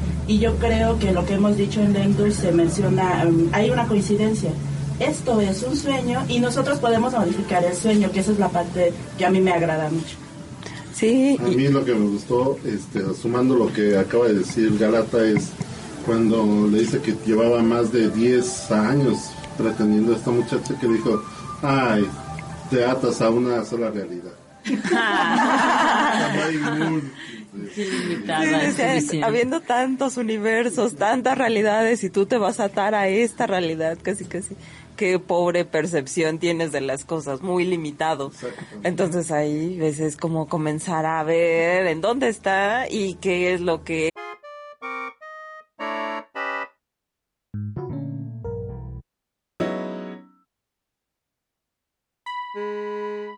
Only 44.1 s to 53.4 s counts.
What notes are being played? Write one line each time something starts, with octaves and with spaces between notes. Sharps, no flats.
F4 G#4 G#5 C6
D5
C4 A#4 C#6 D6
D#5
A3 D4 E4 C#5 D5 A#5
C#4 G4 B4 D#5 A5 B5
G#2
C#3 F4 F#4
A#2 D3 A3 A#3 C#4
A#1 G2 A#4
B1 E3 G3
F#3 G#3 B3 C#4 D#4 E4
B5
G#3